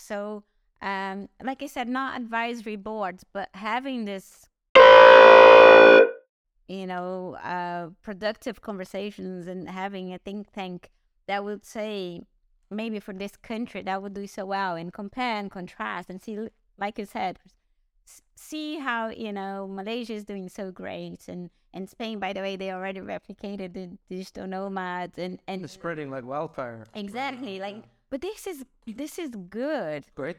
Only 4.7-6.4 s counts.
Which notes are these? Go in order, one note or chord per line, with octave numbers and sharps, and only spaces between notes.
A#4 C5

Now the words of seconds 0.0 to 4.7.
So um, like I said, not advisory boards, but having this